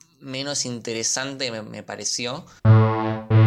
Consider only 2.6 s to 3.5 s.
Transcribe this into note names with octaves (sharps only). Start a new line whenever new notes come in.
A2
A2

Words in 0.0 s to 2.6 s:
menos interesante me, pareció.